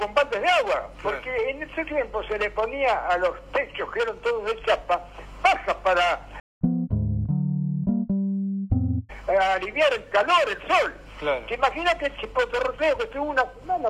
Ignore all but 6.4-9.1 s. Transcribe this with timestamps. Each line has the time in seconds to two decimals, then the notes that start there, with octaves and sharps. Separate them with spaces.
6.63 F3 B3
6.90 D2 G#2 G#3
7.28 D3 F#3
7.87 G3 A#3
8.09 G3
8.71 F2 A2 B3 C4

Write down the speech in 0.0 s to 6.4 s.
Con baldes de agua, porque en ese tiempo se le ponía a los techos, que eran todos de chapa, bajas para